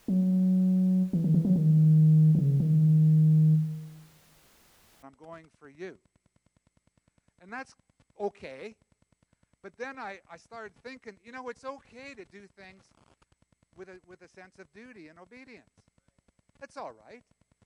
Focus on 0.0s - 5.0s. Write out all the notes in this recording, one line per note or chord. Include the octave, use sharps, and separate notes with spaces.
F#3
E3
D#3
E3
F#3
D#3
D#3
C#3
D#3